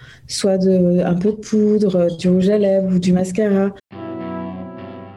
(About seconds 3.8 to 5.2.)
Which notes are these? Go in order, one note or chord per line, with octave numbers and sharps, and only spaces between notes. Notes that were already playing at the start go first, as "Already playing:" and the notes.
G2 B2 F#3 B3 E4
F#2
B2 F#3 C4 E4
G2